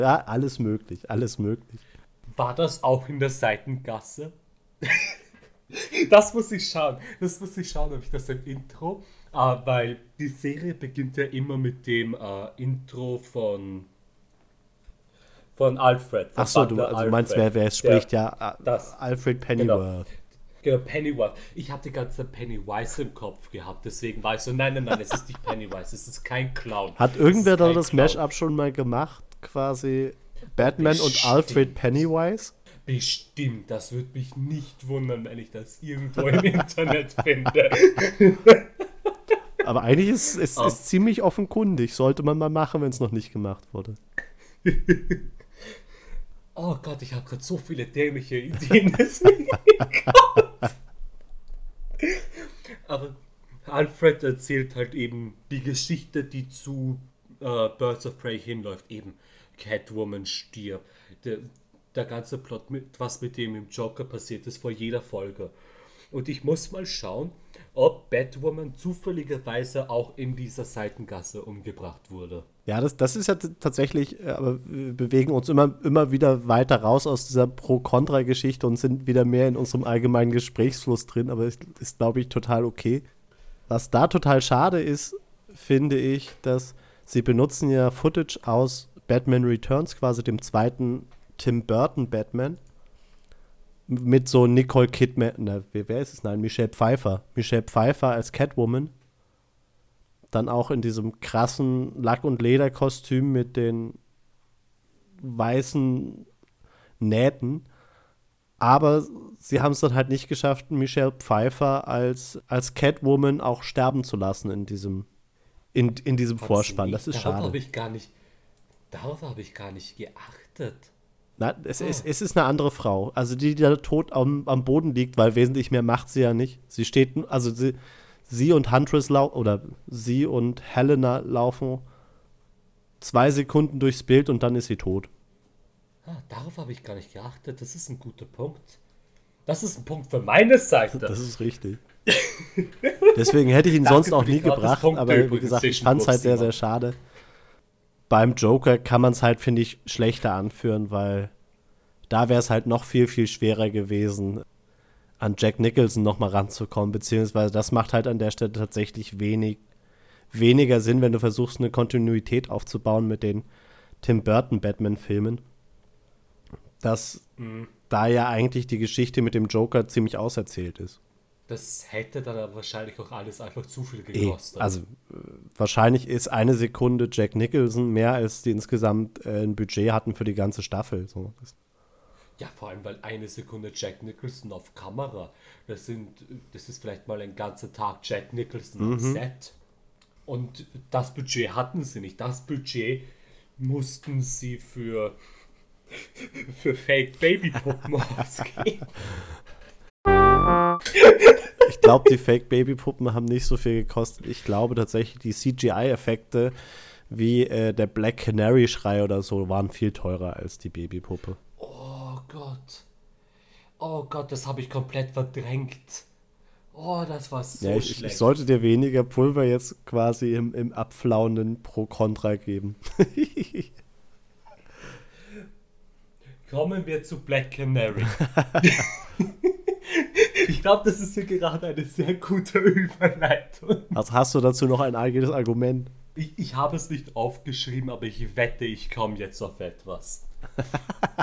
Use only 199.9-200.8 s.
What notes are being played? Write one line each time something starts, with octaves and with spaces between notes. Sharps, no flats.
F#1 G4 D6
F3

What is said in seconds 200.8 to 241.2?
Ich glaube, die Fake-Baby-Puppen haben nicht so viel gekostet. Ich glaube tatsächlich, die CGI-Effekte wie äh, der Black Canary-Schrei oder so waren viel teurer als die Babypuppe. Oh Gott. Oh Gott, das habe ich komplett verdrängt. Oh, das war so ja, ich, schlecht. Ich sollte dir weniger Pulver jetzt quasi im, im abflauenden Pro-Contra geben. Kommen wir zu Black Canary. Ich glaube, das ist hier gerade eine sehr gute Überleitung. Also hast du dazu noch ein eigenes Argument? Ich, ich habe es nicht aufgeschrieben, aber ich wette, ich komme jetzt auf etwas.